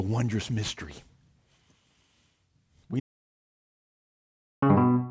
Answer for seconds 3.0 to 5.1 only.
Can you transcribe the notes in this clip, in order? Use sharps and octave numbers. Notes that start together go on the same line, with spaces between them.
C#3
G2
B2